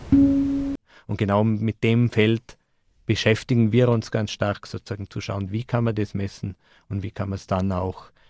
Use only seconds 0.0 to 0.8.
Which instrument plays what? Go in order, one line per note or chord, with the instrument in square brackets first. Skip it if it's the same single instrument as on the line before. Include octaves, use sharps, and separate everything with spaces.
[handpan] C#4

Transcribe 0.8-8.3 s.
Und genau mit dem Feld beschäftigen wir uns ganz stark, sozusagen zu schauen, wie kann man das messen und wie kann man es dann auch